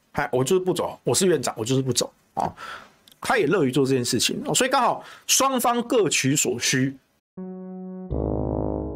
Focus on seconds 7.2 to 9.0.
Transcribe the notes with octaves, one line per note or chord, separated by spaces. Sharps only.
F#3
G#1 C#2 B2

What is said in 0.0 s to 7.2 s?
哎，我就是不走，我是院长，我就是不走啊。他也乐于做这件事情，所以刚好双方各取所需